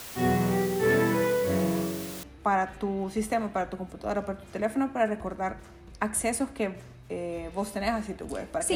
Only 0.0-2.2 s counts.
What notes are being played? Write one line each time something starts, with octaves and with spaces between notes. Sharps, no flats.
E2 B2 F#3 F#4
G4
E2 B2 G3 C#4 E4 A4
B4
F#2 C#3 E3 C#5